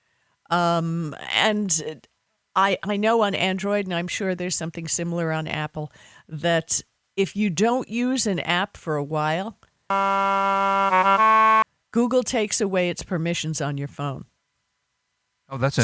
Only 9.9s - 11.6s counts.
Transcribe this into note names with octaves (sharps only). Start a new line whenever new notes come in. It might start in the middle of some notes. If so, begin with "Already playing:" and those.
Already playing: G3
F#3
G3
A3